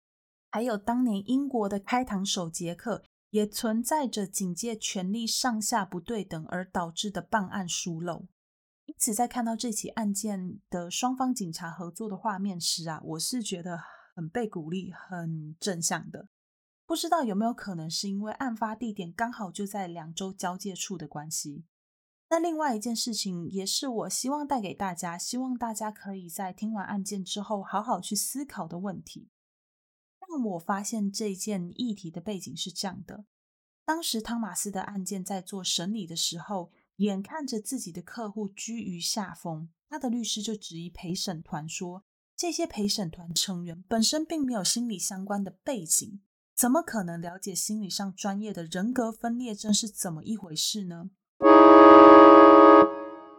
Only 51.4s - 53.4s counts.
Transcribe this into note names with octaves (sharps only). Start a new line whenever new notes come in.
D#4 E4 G#4 C#5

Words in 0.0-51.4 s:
还有当年英国的开膛手杰克，也存在着警界权力上下不对等而导致的办案疏漏。因此，在看到这起案件的双方警察合作的画面时啊，我是觉得很被鼓励、很正向的。不知道有没有可能是因为案发地点刚好就在两州交界处的关系？那另外一件事情，也是我希望带给大家，希望大家可以在听完案件之后好好去思考的问题。让我发现这件议题的背景是这样的：当时汤马斯的案件在做审理的时候。眼看着自己的客户居于下风，他的律师就质疑陪审团说：“这些陪审团成员本身并没有心理相关的背景，怎么可能了解心理上专业的人格分裂症是怎么一回事呢？